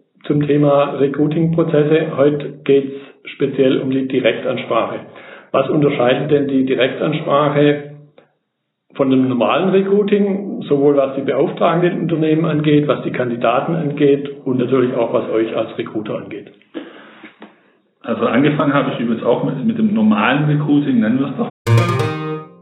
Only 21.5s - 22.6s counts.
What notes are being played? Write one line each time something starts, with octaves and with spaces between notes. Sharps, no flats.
A#2
F3
C3
D#3